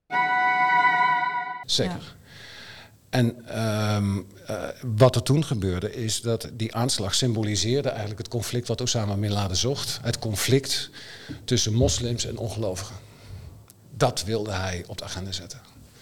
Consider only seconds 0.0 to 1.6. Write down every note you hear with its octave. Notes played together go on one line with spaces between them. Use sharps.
F#5 B5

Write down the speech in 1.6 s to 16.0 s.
Zeker. En ehm, eh, wat er toen gebeurde is dat die aanslag symboliseerde eigenlijk het conflict wat Osama Bin Laden zocht. Het conflict tussen moslims en ongelovigen. Dat wilde hij op de agenda zetten.